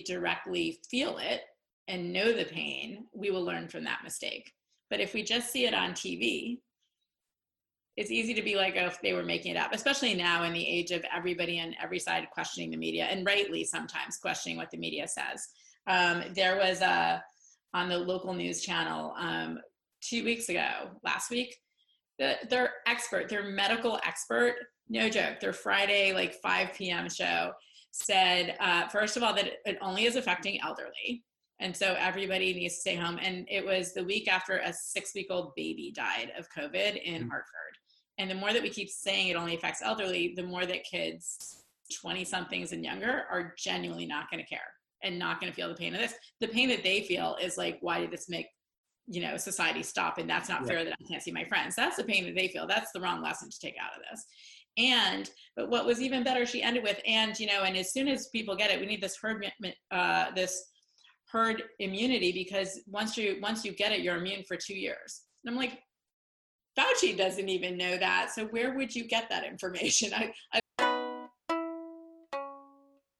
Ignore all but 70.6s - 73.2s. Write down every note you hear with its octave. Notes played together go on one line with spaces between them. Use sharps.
B3 C#4 D#4 B4
E4
C#4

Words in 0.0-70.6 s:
directly feel it and know the pain, we will learn from that mistake. But if we just see it on TV, it's easy to be like, oh, if they were making it up, especially now in the age of everybody on every side questioning the media, and rightly sometimes questioning what the media says. Um, there was a on the local news channel um, two weeks ago, last week, the, their expert, their medical expert, no joke, their Friday like 5 p.m. show said, uh, first of all, that it only is affecting elderly. And so everybody needs to stay home. And it was the week after a six week old baby died of COVID in mm-hmm. Hartford. And the more that we keep saying it only affects elderly, the more that kids 20 somethings and younger are genuinely not going to care and not going to feel the pain of this. The pain that they feel is like, why did this make you know society stop and that's not yeah. fair that i can't see my friends that's the pain that they feel that's the wrong lesson to take out of this and but what was even better she ended with and you know and as soon as people get it we need this herd uh, this herd immunity because once you once you get it you're immune for two years and i'm like Fauci doesn't even know that. So where would you get that information? I, I